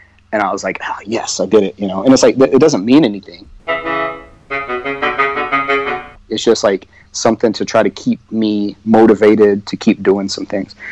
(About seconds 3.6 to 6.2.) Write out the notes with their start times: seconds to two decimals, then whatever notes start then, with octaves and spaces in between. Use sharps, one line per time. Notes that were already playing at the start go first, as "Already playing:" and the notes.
3.68 C#3 E3
3.85 C#3 E3
4.52 C#3
4.69 B2
4.85 C#3
5.02 B2 D3
5.19 C#3
5.36 B2 D3
5.52 C#3
5.69 C#3
5.85 B2 D3